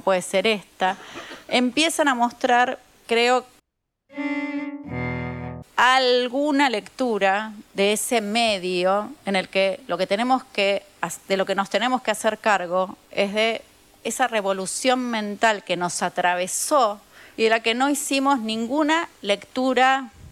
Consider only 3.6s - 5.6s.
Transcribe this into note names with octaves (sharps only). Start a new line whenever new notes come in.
C#4 D4
E2 B2